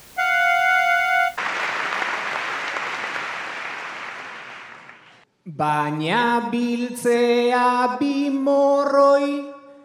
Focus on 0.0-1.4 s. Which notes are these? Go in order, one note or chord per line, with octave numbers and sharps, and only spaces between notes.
F5 F#5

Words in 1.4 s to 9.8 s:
Baina biltzea bi morroi,